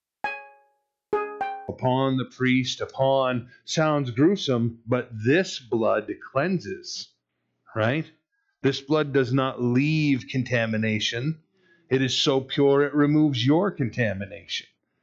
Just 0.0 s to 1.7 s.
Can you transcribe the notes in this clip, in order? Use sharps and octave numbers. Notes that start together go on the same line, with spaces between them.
G#5
G#4
G5